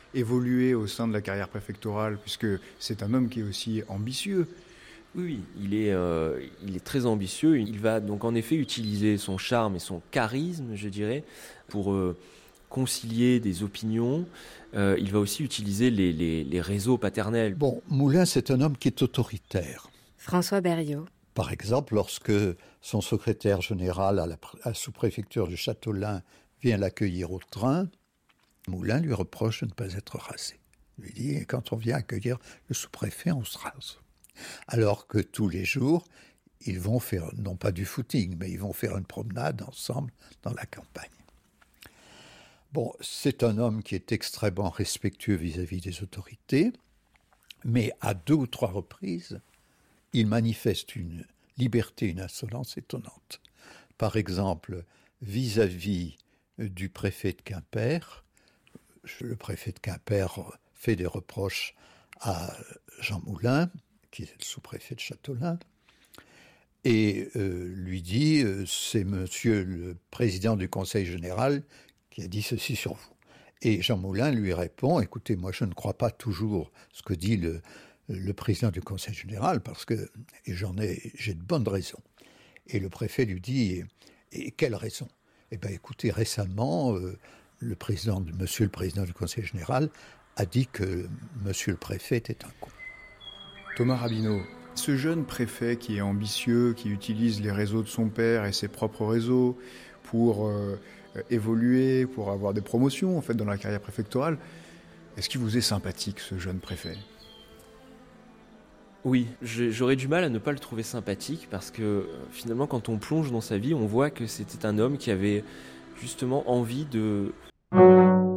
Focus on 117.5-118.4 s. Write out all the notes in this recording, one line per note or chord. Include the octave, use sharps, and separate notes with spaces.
G2 F#3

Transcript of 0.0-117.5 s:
évoluer au sein de la carrière préfectorale, puisque c'est un homme qui est aussi ambitieux. Oui, il est, euh, il est très ambitieux. Il va donc en effet utiliser son charme et son charisme, je dirais, pour euh, concilier des opinions. Euh, il va aussi utiliser les, réseaux paternels. Bon, Moulin, c'est un homme qui est autoritaire. François Berriot. Par exemple, lorsque son secrétaire général à la, sous-préfecture de Châteaulin vient l'accueillir au train, Moulin lui reproche de ne pas être rasé. Il lui dit, quand on vient accueillir le sous-préfet, on se rase. Alors que tous les jours, ils vont faire, non pas du footing, mais ils vont faire une promenade ensemble dans la campagne. Bon, c'est un homme qui est extrêmement respectueux vis-à-vis des autorités, mais à deux ou trois reprises, il manifeste une liberté, une insolence étonnante. Par exemple, vis-à-vis du préfet de Quimper, le préfet de Quimper fait des reproches à Jean Moulin, qui est le sous-préfet de Châteaulin, et euh, lui dit euh, c'est monsieur le président du conseil général qui a dit ceci sur vous. Et Jean Moulin lui répond, écoutez, moi je ne crois pas toujours ce que dit le, le président du Conseil général, parce que, j'en ai, j'ai de bonnes raisons. Et le préfet lui dit, et, quelle raison Eh bien écoutez, récemment, euh, le président, monsieur le président du Conseil général a dit que monsieur le préfet était un con. Thomas Rabineau, ce jeune préfet qui est ambitieux, qui utilise les réseaux de son père et ses propres réseaux pour... Euh, évoluer, pour avoir des promotions en fait dans la carrière préfectorale. Est-ce qu'il vous est sympathique ce jeune préfet? Oui, j'aurais du mal à ne pas le trouver sympathique parce que euh, finalement quand on plonge dans sa vie, on voit que c'était un homme qui avait justement envie de,